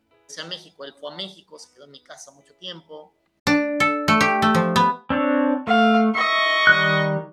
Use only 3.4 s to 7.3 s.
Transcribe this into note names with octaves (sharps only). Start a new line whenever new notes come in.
D4
A4
A3
G4
A3
F3
B3
C4 D4 C#5
A3 F5
D#5 E5 C#6
D#3 G3 F#6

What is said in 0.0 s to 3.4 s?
a México, él fue a México, se quedó en mi casa mucho tiempo.